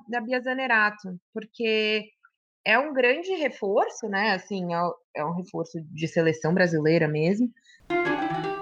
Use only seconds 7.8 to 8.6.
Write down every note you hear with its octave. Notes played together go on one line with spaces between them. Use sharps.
F4
C#4 D4 F#4 G#4
E4 G5
E3 F#4
G4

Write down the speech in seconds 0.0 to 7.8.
da Bia Zanerato, porque é um grande reforço, né? Assim, é, é um reforço de seleção brasileira mesmo.